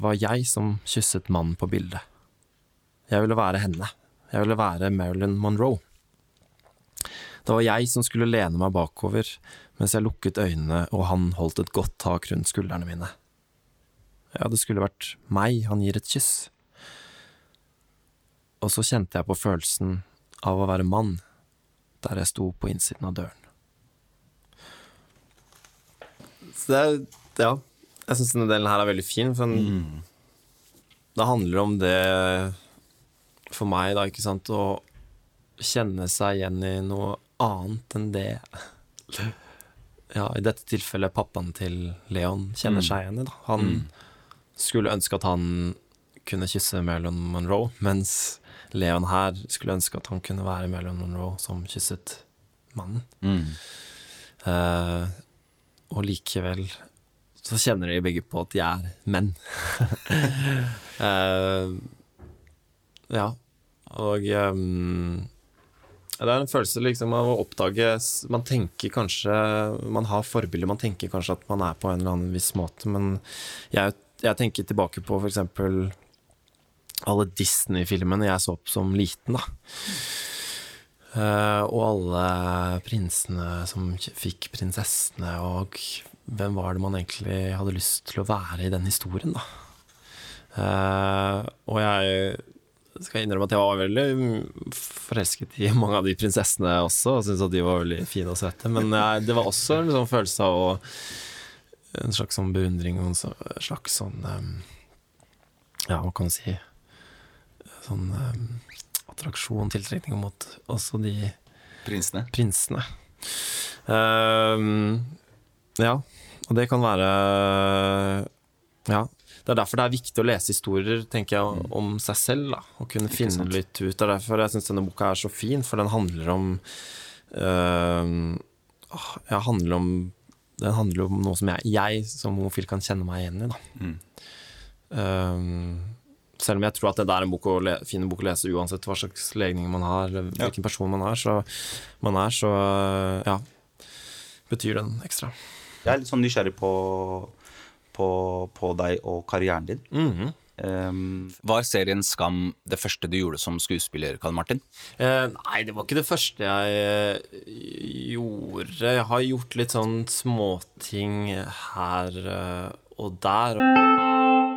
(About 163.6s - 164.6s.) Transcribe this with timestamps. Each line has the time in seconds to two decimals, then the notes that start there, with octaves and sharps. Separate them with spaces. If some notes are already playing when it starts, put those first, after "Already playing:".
Already playing: C4
163.76 A4
163.98 C4